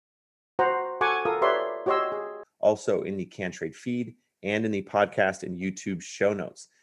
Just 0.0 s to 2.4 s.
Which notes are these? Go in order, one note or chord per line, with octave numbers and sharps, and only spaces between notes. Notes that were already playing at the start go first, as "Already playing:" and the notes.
F#4 C5 F#5 A#5
F#4 A4 F#5 G#5 C#6 D6
F4 A4 A#4 F5 D#6
G4 B4 C#5 D5 E5 C6
F#4 G4 C#5 D#5 C6 E6
G#4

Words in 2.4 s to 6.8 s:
also in the CanTrade feed, and in the podcast and YouTube show notes.